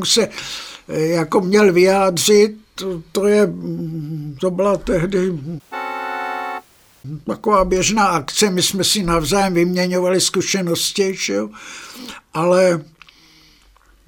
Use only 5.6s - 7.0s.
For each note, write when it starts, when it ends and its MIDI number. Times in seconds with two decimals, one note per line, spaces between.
5.72 6.58 60
5.72 6.58 61
5.72 6.58 66
5.72 6.58 69
5.72 6.58 78
5.72 6.58 81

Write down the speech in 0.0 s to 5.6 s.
se eh, jako měl vyjádřit, to, to, je, to byla tehdy